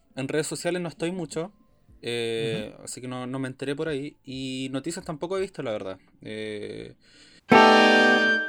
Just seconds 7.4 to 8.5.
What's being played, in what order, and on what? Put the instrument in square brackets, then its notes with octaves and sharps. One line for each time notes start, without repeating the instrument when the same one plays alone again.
[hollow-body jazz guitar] A3 A4 [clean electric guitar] B3 G4 [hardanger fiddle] D#4 D5 [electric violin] G6